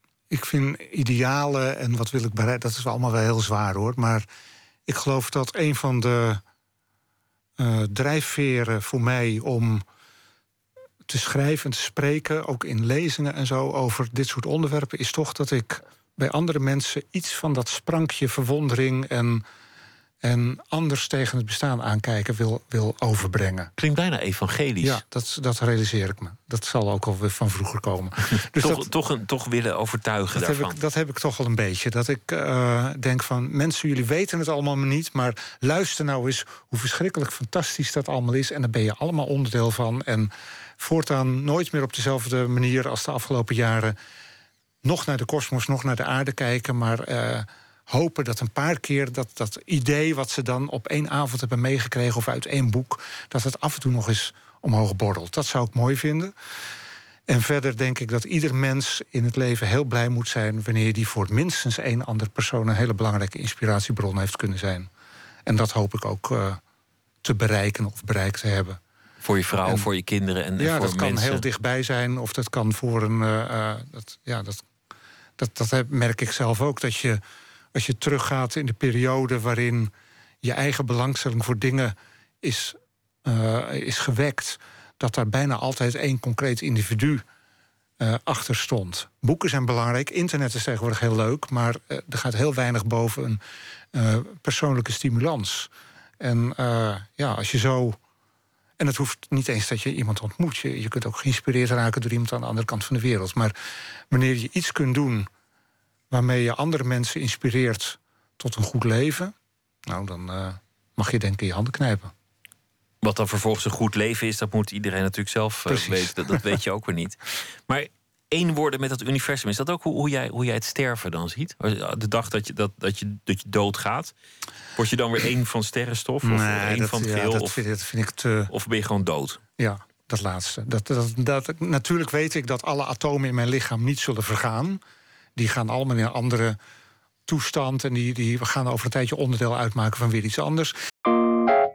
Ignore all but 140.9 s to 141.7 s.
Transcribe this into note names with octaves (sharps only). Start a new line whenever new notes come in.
A#3 F4 D#5 C6 D6
G#4 C#5 E5 F5 G5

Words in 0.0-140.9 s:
ik vind idealen en wat wil ik bereiken, dat is allemaal wel heel zwaar hoor. Maar ik geloof dat een van de uh, drijfveren voor mij om te schrijven en te spreken, ook in lezingen en zo, over dit soort onderwerpen, is toch dat ik bij andere mensen iets van dat sprankje verwondering en en anders tegen het bestaan aankijken wil, wil overbrengen. Klinkt bijna evangelisch. Ja, dat, dat realiseer ik me. Dat zal ook al van vroeger komen. Dus toch, dat, toch, een, toch willen overtuigen dat daarvan. Heb ik, dat heb ik toch wel een beetje. Dat ik uh, denk van, mensen, jullie weten het allemaal niet... maar luister nou eens hoe verschrikkelijk fantastisch dat allemaal is... en daar ben je allemaal onderdeel van. En voortaan nooit meer op dezelfde manier als de afgelopen jaren... nog naar de kosmos, nog naar de aarde kijken... maar uh, hopen dat een paar keer dat, dat idee wat ze dan op één avond hebben meegekregen of uit één boek, dat het af en toe nog eens omhoog borrelt. Dat zou ik mooi vinden. En verder denk ik dat ieder mens in het leven heel blij moet zijn wanneer die voor minstens één ander persoon een hele belangrijke inspiratiebron heeft kunnen zijn. En dat hoop ik ook uh, te bereiken of bereikt te hebben. Voor je vrouw, voor je kinderen en, ja, voor dat kan heel dichtbij zijn of dat kan voor een. Uh, dat, ja, dat, dat, dat merk ik zelf ook. Dat je als je teruggaat in de periode waarin je eigen belangstelling voor dingen is, uh, is gewekt, dat daar bijna altijd één concreet individu uh, achter stond. Boeken zijn belangrijk, internet is tegenwoordig heel leuk, maar uh, er gaat heel weinig boven een persoonlijke stimulans. En ja, als je zo. En het hoeft niet eens dat je iemand ontmoet. Je, je kunt ook geïnspireerd raken door iemand aan de andere kant van de wereld. Maar wanneer je iets kunt doen waarmee je andere mensen inspireert tot een goed leven, nou dan uh, mag je denk ik in je handen knijpen. Wat dan vervolgens een goed leven is, dat moet iedereen natuurlijk zelf uh, weten. Dat, dat weet je ook weer niet. Maar één worden met dat universum, is dat ook hoe, hoe, jij, hoe jij het sterven dan ziet? De dag dat je, dat, dat je, dat je doodgaat, word je dan weer één van sterrenstof? Of nee, één dat, van het ja, dat, of, vind, dat vind ik te... of ben je gewoon dood? Ja, dat laatste. Dat, dat, dat, natuurlijk weet ik dat alle atomen in mijn lichaam niet zullen vergaan die gaan allemaal in een andere toestand. En die, die gaan over een tijdje onderdeel uitmaken van weer iets anders.